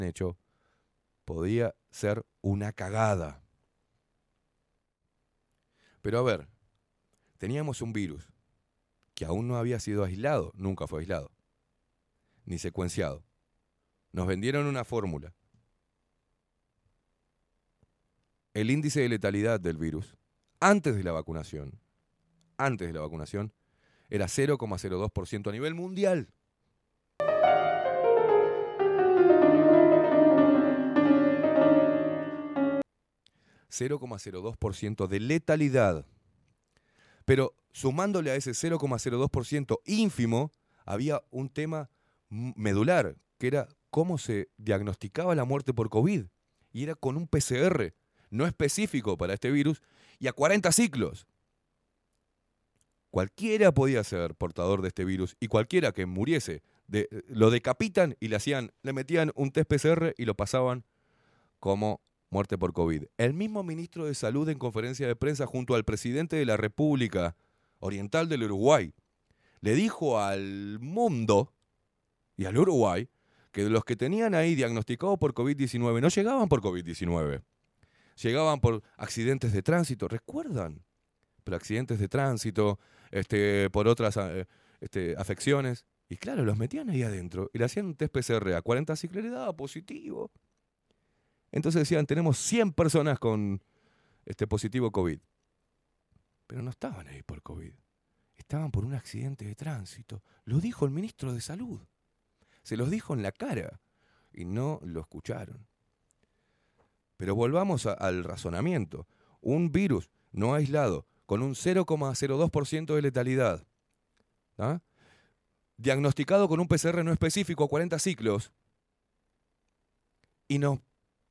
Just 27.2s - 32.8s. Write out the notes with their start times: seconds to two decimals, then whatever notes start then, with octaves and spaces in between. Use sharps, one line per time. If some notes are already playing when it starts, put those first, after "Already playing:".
Already playing: C#5 D5
27.28 D#5
27.43 F#5
27.47 F5
27.85 C5
28.04 A#4
28.17 A4
28.29 G#4
28.79 G4
28.98 F#4
29.17 F4
29.30 D#4
29.42 D4
29.55 D#4
29.68 F4
29.73 E4
29.92 D#4
30.04 D#4
30.11 D4
30.30 C#4
30.38 D4
30.43 C#4
30.55 C4
30.96 D4
31.05 C#4
31.43 D#4
31.56 C#4
31.61 D4
32.56 C#4